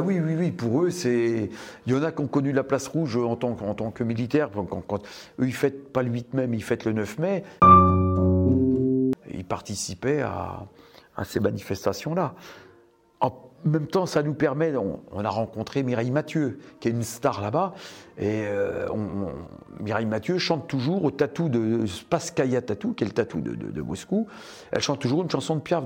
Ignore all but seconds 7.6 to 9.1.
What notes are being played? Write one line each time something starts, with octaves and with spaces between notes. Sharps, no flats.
F#2 D6
F#2
F#2
C3
C3